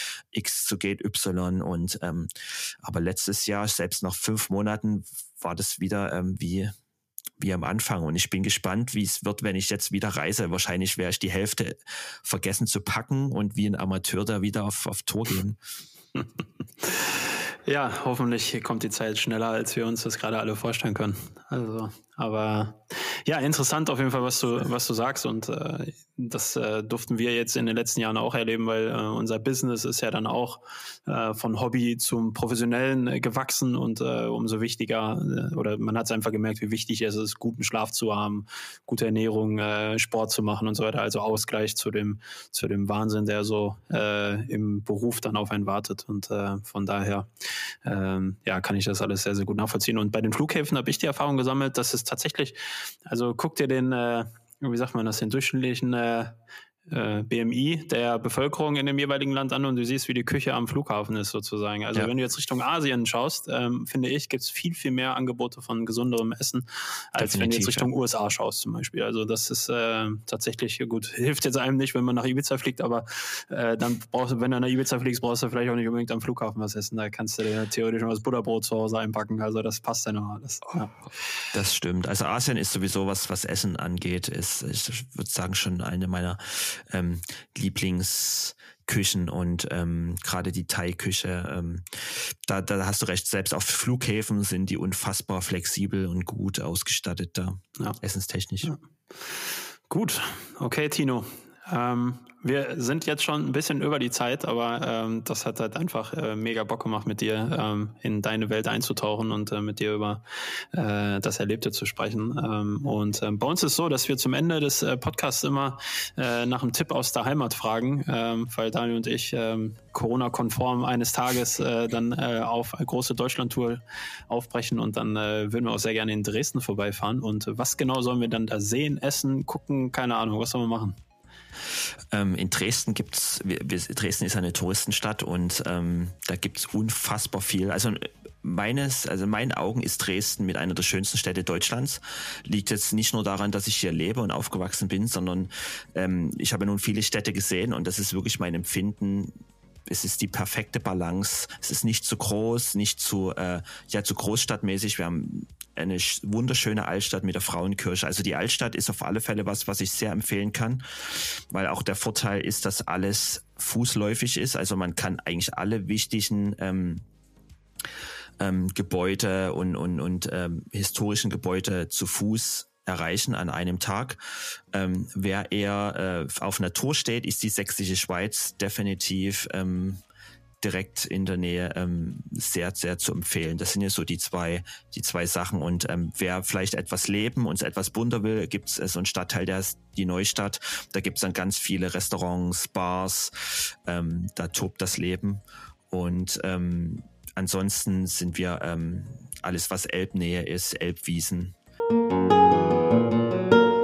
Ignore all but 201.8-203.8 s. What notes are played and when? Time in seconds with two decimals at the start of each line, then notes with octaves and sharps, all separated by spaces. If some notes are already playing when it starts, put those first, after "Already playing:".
Already playing: A#4
201.90 A#3
202.10 F#2
202.30 F#2 G#4
202.51 E3
202.71 B3
202.91 A#2
203.11 A#2
203.31 F#3
203.52 A#3 A#4